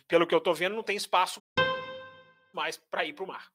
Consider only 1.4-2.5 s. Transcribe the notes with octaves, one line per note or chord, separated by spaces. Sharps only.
C5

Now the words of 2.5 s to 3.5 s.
mais para ir para o mar,